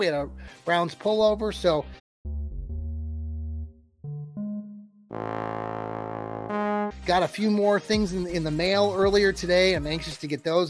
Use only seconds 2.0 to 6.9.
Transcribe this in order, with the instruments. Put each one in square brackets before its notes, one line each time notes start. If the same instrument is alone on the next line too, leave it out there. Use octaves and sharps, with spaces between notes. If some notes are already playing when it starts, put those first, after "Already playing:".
[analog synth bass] D2
F#1
D#2
D3
G#3
[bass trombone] A1
G#3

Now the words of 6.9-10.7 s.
got a few more things in, in the mail earlier today. I'm anxious to get those